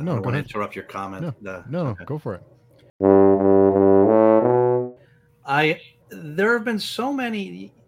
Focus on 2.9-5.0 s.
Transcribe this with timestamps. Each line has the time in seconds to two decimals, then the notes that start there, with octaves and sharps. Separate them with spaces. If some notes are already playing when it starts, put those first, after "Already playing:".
3.02 G2
3.37 G2
3.71 G2
4.06 A2
4.42 B2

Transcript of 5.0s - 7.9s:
I there have been so many